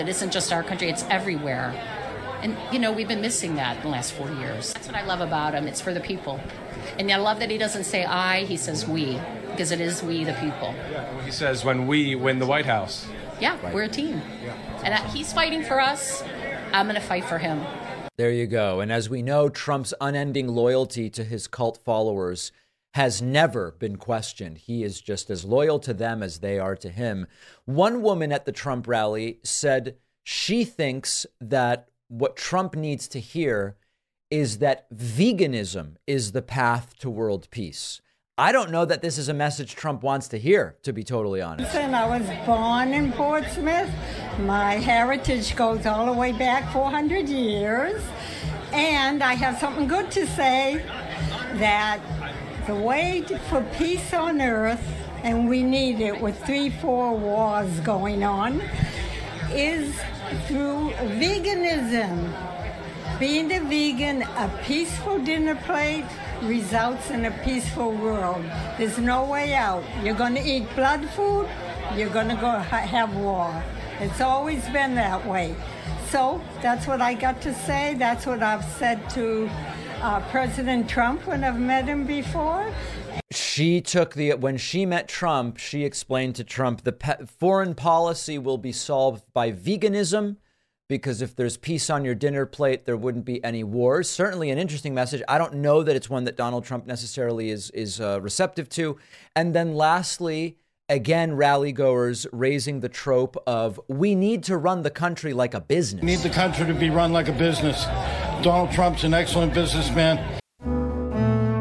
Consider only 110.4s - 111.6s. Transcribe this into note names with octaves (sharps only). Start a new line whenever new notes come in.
D2 B3
A#2 A3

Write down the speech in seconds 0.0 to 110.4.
It isn't just our country, it's everywhere. And, you know, we've been missing that in the last four years. That's what I love about him. It's for the people. And I love that he doesn't say I, he says we, because it is we, the people. Yeah, He says when we win the White House. Yeah, we're a team. And I, he's fighting for us. I'm going to fight for him. There you go. And as we know, Trump's unending loyalty to his cult followers has never been questioned. He is just as loyal to them as they are to him. One woman at the Trump rally said she thinks that what Trump needs to hear is that veganism is the path to world peace. I don't know that this is a message Trump wants to hear, to be totally honest. I was born in Portsmouth. My heritage goes all the way back 400 years. And I have something good to say that the way for peace on earth, and we need it with three, four wars going on, is through veganism. Being a vegan, a peaceful dinner plate results in a peaceful world. There's no way out. You're going to eat blood food, you're going to go ha- have war. It's always been that way. So that's what I got to say. That's what I've said to uh, President Trump when I've met him before. She took the when she met Trump, she explained to Trump the pe- foreign policy will be solved by veganism because if there's peace on your dinner plate, there wouldn't be any wars. Certainly an interesting message. I don't know that it's one that Donald Trump necessarily is is uh, receptive to. And then lastly, again rally goers raising the trope of we need to run the country like a business. need the country to be run like a business. Donald Trump's an excellent businessman,